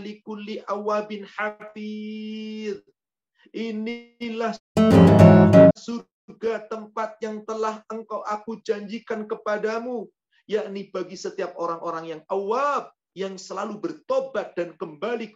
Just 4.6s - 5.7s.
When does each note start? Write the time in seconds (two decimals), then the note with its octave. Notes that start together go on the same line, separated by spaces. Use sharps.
4.77 A3
4.91 F2 G#2 G3 G#3 C#4
5.07 D#2 G#2 F#3 E4
5.19 G#2 E3 F#4 C#5 A5
5.53 D#2 F#3 C#4 G4 A4 D#5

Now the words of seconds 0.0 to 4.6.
likulli awabin hafiz. Inilah